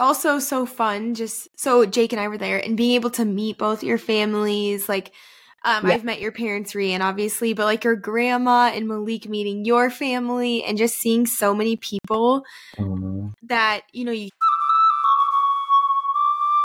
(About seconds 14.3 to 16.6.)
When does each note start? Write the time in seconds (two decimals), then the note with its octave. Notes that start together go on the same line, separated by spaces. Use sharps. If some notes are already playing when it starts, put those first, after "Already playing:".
14.41 E6
14.49 D6
14.60 D6
14.69 E6
14.90 D6
15.04 C#6
15.18 C#6
15.31 C#6
16.14 D6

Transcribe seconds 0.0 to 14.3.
also so fun just so Jake and I were there and being able to meet both your families like um, Yeah. I've met your parents, Rian, obviously, but like your grandma and Malik meeting your family and just seeing so many people that, you know, you